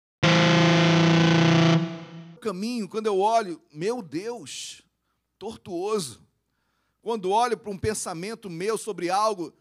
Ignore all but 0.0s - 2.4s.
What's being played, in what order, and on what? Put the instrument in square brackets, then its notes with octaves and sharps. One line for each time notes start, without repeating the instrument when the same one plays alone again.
[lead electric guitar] E3 C5